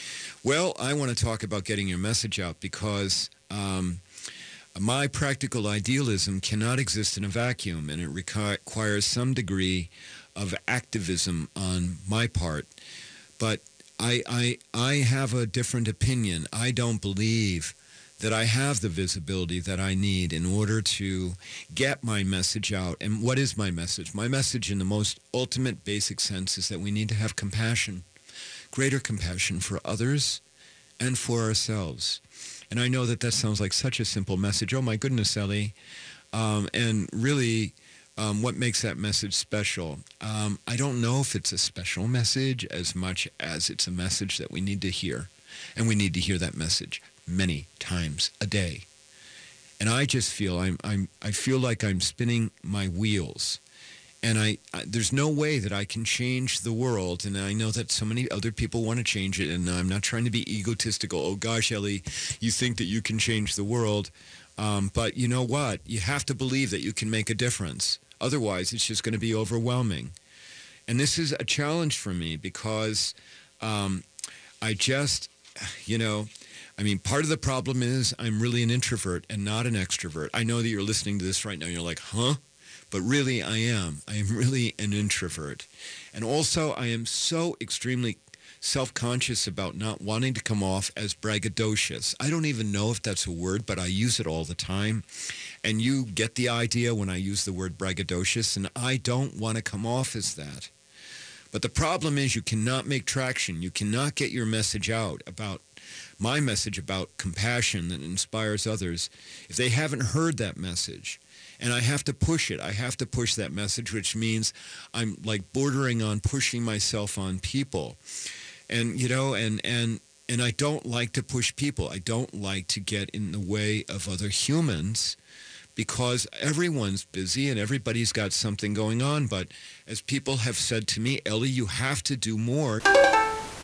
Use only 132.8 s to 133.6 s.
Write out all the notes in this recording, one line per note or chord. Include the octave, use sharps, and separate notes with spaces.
G4
C#5
G5
A4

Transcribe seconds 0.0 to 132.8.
Well, I want to talk about getting your message out because um, my practical idealism cannot exist in a vacuum and it requires some degree of activism on my part. But I, I, I have a different opinion. I don't believe that I have the visibility that I need in order to get my message out. And what is my message? My message in the most ultimate basic sense is that we need to have compassion, greater compassion for others and for ourselves. And I know that that sounds like such a simple message. Oh my goodness, Ellie. Um, and really, um, what makes that message special? Um, I don't know if it's a special message as much as it's a message that we need to hear. And we need to hear that message many times a day. And I just feel I'm, I'm I feel like I'm spinning my wheels. And I, I there's no way that I can change the world. And I know that so many other people want to change it. And I'm not trying to be egotistical. Oh gosh, Ellie, you think that you can change the world. Um, but you know what? You have to believe that you can make a difference. Otherwise, it's just going to be overwhelming. And this is a challenge for me because um, I just, you know, I mean, part of the problem is I'm really an introvert and not an extrovert. I know that you're listening to this right now and you're like, huh? But really, I am. I am really an introvert. And also, I am so extremely self-conscious about not wanting to come off as braggadocious. I don't even know if that's a word, but I use it all the time. And you get the idea when I use the word braggadocious, and I don't want to come off as that. But the problem is you cannot make traction. You cannot get your message out about my message about compassion that inspires others if they haven't heard that message. And I have to push it. I have to push that message, which means I'm like bordering on pushing myself on people and you know and and and I don't like to push people. I don't like to get in the way of other humans because everyone's busy and everybody's got something going on. But as people have said to me, Ellie, you have to do more.